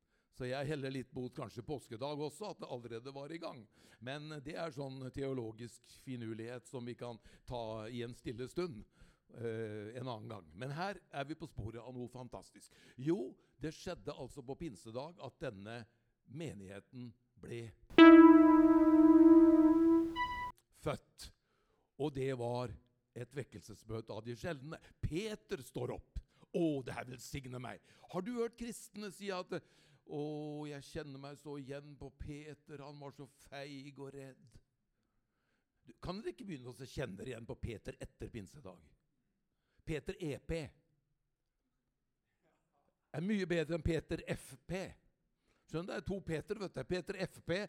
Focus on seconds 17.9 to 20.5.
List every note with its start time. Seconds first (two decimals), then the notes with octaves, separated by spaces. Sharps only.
17.98 D#4 E4
20.15 B5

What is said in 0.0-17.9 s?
Så jeg heller litt mot kanskje påskedag også, at det allerede var i gang. Men det er sånn teologisk finurlighet som vi kan ta i en stille stund eh, en annen gang. Men her er vi på sporet av noe fantastisk. Jo, det skjedde altså på pinsedag at denne menigheten ble